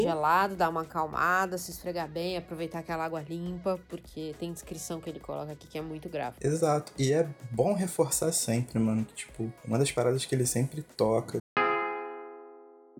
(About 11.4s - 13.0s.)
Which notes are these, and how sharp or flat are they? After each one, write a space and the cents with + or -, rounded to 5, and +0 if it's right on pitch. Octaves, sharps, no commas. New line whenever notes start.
C4 -20 F4 -45 G#4 +0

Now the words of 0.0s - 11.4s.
gelado, dar uma acalmada, se esfregar bem, aproveitar aquela água limpa, porque tem descrição que ele coloca aqui que é muito grave. Exato. E é bom reforçar sempre, mano, que, tipo, uma das paradas que ele sempre toca,